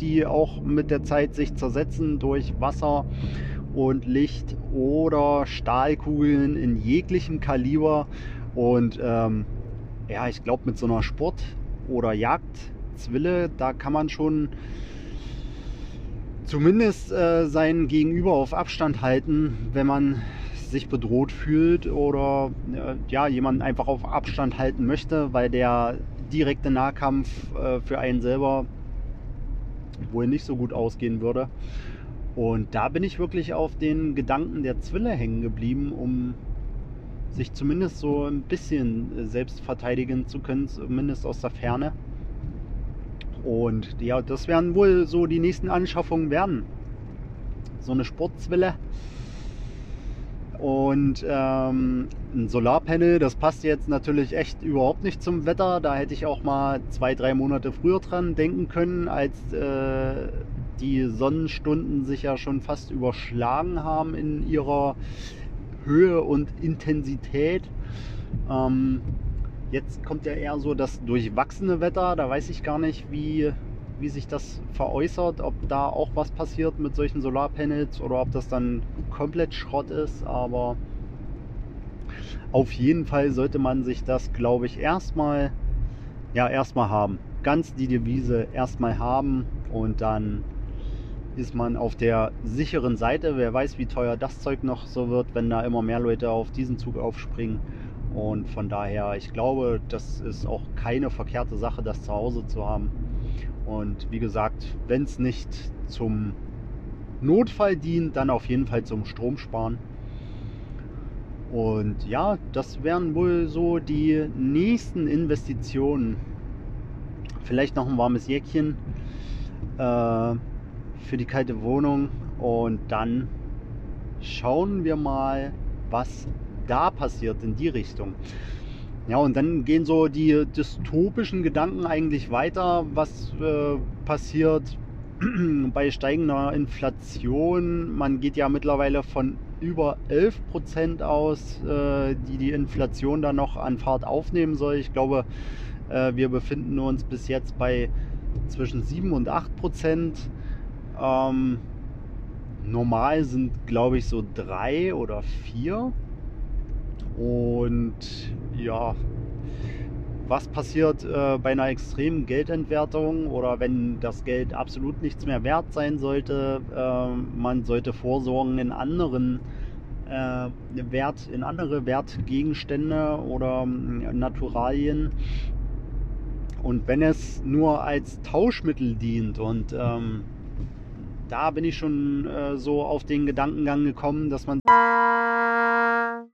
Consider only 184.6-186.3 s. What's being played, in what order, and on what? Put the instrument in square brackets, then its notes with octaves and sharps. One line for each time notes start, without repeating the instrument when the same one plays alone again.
[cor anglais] A#3 [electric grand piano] B5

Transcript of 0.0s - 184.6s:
die auch mit der Zeit sich zersetzen durch Wasser und Licht oder Stahlkugeln in jeglichem Kaliber. Und ähm, ja, ich glaube, mit so einer Sport- oder Jagdzwille, da kann man schon zumindest äh, sein Gegenüber auf Abstand halten, wenn man sich bedroht fühlt oder äh, ja, jemanden einfach auf Abstand halten möchte, weil der direkte Nahkampf äh, für einen selber wohl nicht so gut ausgehen würde. Und da bin ich wirklich auf den Gedanken der Zwille hängen geblieben, um sich zumindest so ein bisschen selbst verteidigen zu können, zumindest aus der Ferne. Und ja, das werden wohl so die nächsten Anschaffungen werden. So eine Sportzwille. Und ähm, ein Solarpanel, das passt jetzt natürlich echt überhaupt nicht zum Wetter. Da hätte ich auch mal zwei, drei Monate früher dran denken können, als äh, die Sonnenstunden sich ja schon fast überschlagen haben in ihrer Höhe und Intensität. Ähm, jetzt kommt ja eher so das durchwachsene Wetter. Da weiß ich gar nicht, wie, wie sich das veräußert, ob da auch was passiert mit solchen Solarpanels oder ob das dann komplett Schrott ist. Aber auf jeden Fall sollte man sich das, glaube ich, erstmal ja erstmal haben. Ganz die Devise erstmal haben und dann ist man auf der sicheren Seite. Wer weiß, wie teuer das Zeug noch so wird, wenn da immer mehr Leute auf diesen Zug aufspringen. Und von daher, ich glaube, das ist auch keine verkehrte Sache, das zu Hause zu haben. Und wie gesagt, wenn es nicht zum Notfall dient, dann auf jeden Fall zum Stromsparen. Und ja, das wären wohl so die nächsten Investitionen. Vielleicht noch ein warmes Jäckchen. Äh, für die kalte Wohnung und dann schauen wir mal, was da passiert in die Richtung. Ja, und dann gehen so die dystopischen Gedanken eigentlich weiter, was äh, passiert bei steigender Inflation. Man geht ja mittlerweile von über 11 Prozent aus, äh, die die Inflation dann noch an Fahrt aufnehmen soll. Ich glaube, äh, wir befinden uns bis jetzt bei zwischen 7 und 8 Prozent. Ähm, normal sind, glaube ich, so drei oder vier. Und ja, was passiert äh, bei einer extremen Geldentwertung oder wenn das Geld absolut nichts mehr wert sein sollte? Äh, man sollte vorsorgen in anderen äh, Wert, in andere Wertgegenstände oder äh, Naturalien. Und wenn es nur als Tauschmittel dient und ähm, da bin ich schon äh, so auf den Gedankengang gekommen, dass man